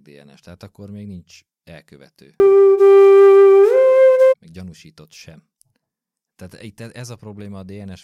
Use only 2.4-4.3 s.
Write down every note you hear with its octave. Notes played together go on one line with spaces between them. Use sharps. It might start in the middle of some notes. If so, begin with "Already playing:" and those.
Already playing: G4
G4
C5
C5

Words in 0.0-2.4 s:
DNS-t, tehát akkor még nincs elkövető,